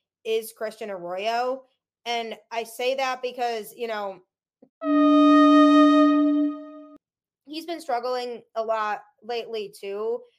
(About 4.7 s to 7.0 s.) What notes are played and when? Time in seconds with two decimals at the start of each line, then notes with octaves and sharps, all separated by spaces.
4.83 D4 D#5